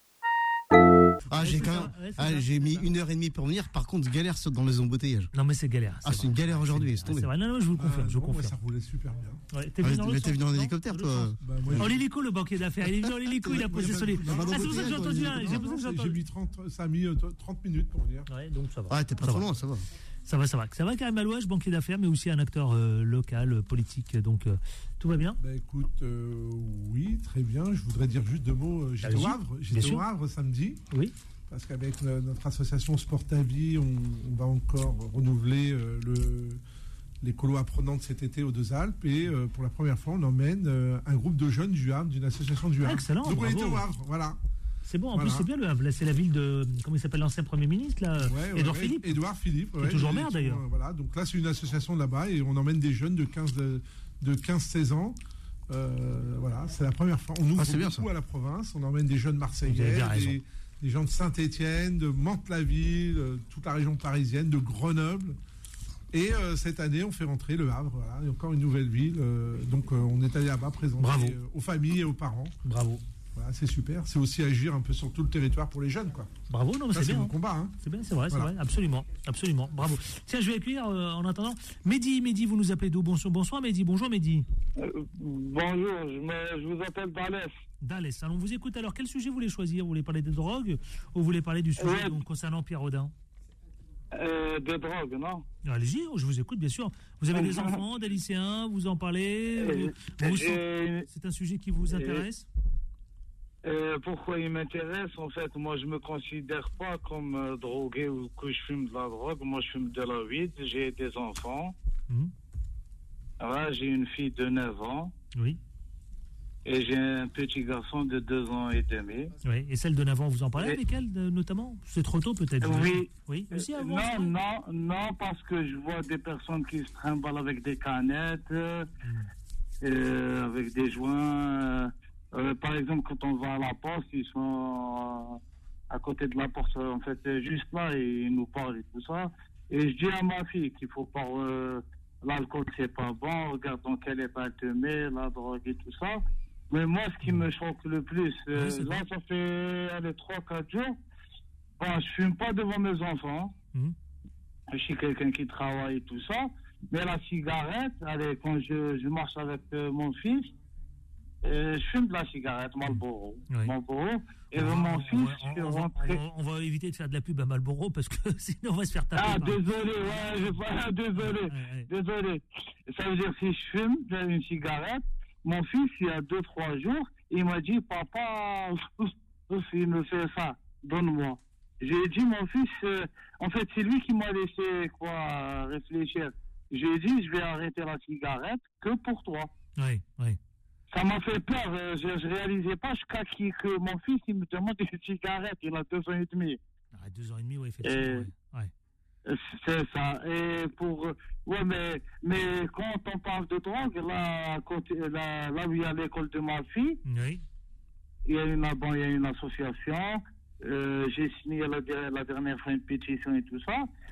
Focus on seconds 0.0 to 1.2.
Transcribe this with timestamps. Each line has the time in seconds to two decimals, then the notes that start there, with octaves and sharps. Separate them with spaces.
0.24 A#5
0.71 F2 D#4 A4 E5 F5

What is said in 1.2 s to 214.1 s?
Ah, j'ai quand même, ah, j'ai mis une heure et demie pour venir. Par contre, galère dans les embouteillages. Non, mais c'est galère. Ah, c'est une galère aujourd'hui. C'est vrai. Non, non, je vous le confirme. je vous confirme. Ça roulait super bien. Ouais, t'es venu, en hélicoptère, toi En hélico, le banquier d'affaires. Il est venu en hélico, il a posé sur les. Ah, c'est pour ça que j'ai entendu. J'ai mis 30, ça a mis 30 minutes pour venir. Ouais, donc ça va. Ah, t'es pas trop loin, ça va. Ça va, ça va. Ça va, Karim Alouage, banquier d'affaires, mais aussi un acteur euh, local, politique. Donc, euh, tout va bien bah, Écoute, euh, oui, très bien. Je voudrais dire juste deux mots. J'étais au Havre, j'étais au Havre samedi. Oui. Parce qu'avec notre association Sport à Vie, on, va encore renouveler le, les colos apprenantes cet été aux Deux Alpes. Et pour la première fois, on emmène un groupe de jeunes du Havre, d'une association du Havre. excellent. Donc, on était au Havre, voilà. C'est bon, en plus c'est bien le Havre. C'est la ville de. Comment il s'appelle l'ancien Premier ministre là Édouard Philippe. Édouard Philippe. Ouais, toujours maire d'ailleurs. voilà, donc là c'est une association là-bas et on emmène des jeunes de 15 de, 15-16 ans. Euh, voilà, c'est la première fois. On ouvre ah, beaucoup à la province. On emmène des jeunes Marseillais, des, des, gens de Saint-Étienne, de Mantes-la-Ville, euh, toute la région parisienne, de Grenoble. Et euh, cette année, on fait rentrer le Havre. Voilà, et encore une nouvelle ville. donc, on est allé là-bas présenter aux familles et aux parents. Bravo. Voilà, c'est super. C'est aussi agir un peu sur tout le territoire pour les jeunes, quoi. Bravo, non, c'est bien. C'est combat, hein. C'est bien, c'est vrai, c'est vrai, absolument, absolument. Bravo. Tiens, je vais accueillir euh, en attendant Mehdi. Mehdi, vous nous appelez d'où? Bonsoir, bonsoir, Mehdi. Bonjour, Mehdi. Euh, bonjour, je, vous appelle d'Alès. D'Alès. Alors, on vous écoute. Alors, quel sujet vous voulez choisir? Vous voulez parler des drogues ou vous voulez parler du sujet concernant Pierre Audin? Euh, des drogues, non? Allez-y, je vous écoute, bien sûr. Vous avez des enfants, des lycéens, vous en parlez C'est un sujet qui vous intéresse? Pourquoi il m'intéresse En fait, moi, je me considère pas comme euh, drogué ou que je fume de la drogue. Moi, je fume de la weed. J'ai des enfants. Mhm. j'ai une fille de 9 ans. Oui. Et j'ai un petit garçon de 2 ans et demi. Oui. Et celle de 9 ans, vous en parlez avec elle, notamment? C'est trop tôt, peut-être Oui. Oui. non, non, non, parce que je vois des personnes qui se trimballent avec des canettes, euh, avec des joints. Euh, par exemple, quand on va à la poste, ils sont à côté de la porte, en fait, juste là, et ils nous parlent et tout ça. Et je dis à ma fille qu'il faut pas. Euh, L'alcool, c'est pas bon, regarde dans quel état te met, la drogue et tout ça. Mais moi, ce qui me choque le plus, euh, là, ça fait allez, 3-4 jours. Bon, je fume pas devant mes enfants. Mmh. Je suis quelqu'un qui travaille et tout ça. Mais la cigarette, allez, quand je, je marche avec euh, mon fils, euh, je fume de la cigarette, Marlboro. Marlboro. Et mon fils, on, on, rentré... on, va éviter de faire de la pub à Marlboro parce que sinon on va se faire taper. Ah, désolé, ouais, je, désolé, désolé. Ça veut dire si je fume une cigarette, mon fils, il y a deux, trois jours, il m'a dit, papa, il me fait ça, donne-moi. J'ai dit, mon fils, euh, en fait, c'est lui qui m'a laissé, quoi, réfléchir. J'ai dit, je vais arrêter la cigarette que pour toi. Oui, oui. Ça m'a fait peur. Euh, je, ne réalisais pas jusqu'à que mon fils il me demande une cigarette. Il a deux ans et demi. Ah, deux ans et demi, oui, effectivement. C'est ça. Et pour ouais, mais mais quand on parle de drogue, là, là, là où il y a l'école de ma fille, oui. il y a une bon, il y a une association. Euh, J'ai signé la, la, dernière fois une pétition et tout ça.